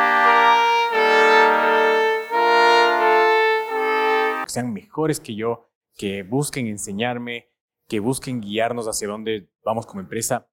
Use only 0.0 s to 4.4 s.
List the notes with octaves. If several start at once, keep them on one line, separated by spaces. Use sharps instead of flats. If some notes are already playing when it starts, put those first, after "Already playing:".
Already playing: A#3 D4 G4
A#4
G3 A#3 D#4 A4
A4
A3 D4 F4 A#4
A4
C4 D#4 G4 A4